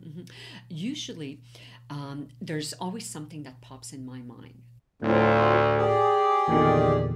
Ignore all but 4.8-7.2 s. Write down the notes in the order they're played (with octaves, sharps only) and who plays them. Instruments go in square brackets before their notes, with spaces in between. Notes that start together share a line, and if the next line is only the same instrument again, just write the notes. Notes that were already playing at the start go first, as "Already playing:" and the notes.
[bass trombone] D2 [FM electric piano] A2 [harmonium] F#3 C4 F4
[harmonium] G4 G#4 D5
[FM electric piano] E2 A#2 D3 [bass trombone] D#3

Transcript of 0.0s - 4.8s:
usually um, there's always something that pops in my mind